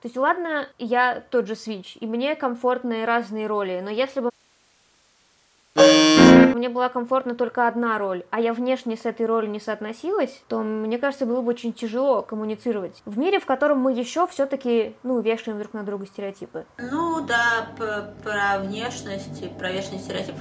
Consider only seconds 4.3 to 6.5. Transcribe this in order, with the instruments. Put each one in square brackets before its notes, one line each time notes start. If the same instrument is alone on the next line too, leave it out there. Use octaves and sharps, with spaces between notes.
[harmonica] D#3 [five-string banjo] F3 D#4 C#5
[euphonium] F2 [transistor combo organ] A#3 C4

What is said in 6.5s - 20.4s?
мне была комфортна только одна роль, а я внешне с этой ролью не соотносилась, то, мне кажется, было бы очень тяжело коммуницировать. В мире, в котором мы еще все-таки ну, вешаем друг на друга стереотипы. Ну, да, про внешность про внешний стереотип.